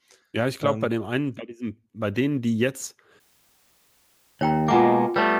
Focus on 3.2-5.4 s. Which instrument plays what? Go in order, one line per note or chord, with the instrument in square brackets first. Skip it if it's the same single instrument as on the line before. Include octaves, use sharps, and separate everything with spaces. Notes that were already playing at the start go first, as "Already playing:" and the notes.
[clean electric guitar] D#2 [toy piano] C#5 G5 A#5
[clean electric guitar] B2 G#3 A#3 [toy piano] F4 F#5 D6
[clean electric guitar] G3 A3 B3 [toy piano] B4 C#5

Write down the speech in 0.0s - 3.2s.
Ja, ich glaube, ähm, bei dem einen, bei diesem, bei denen, die jetzt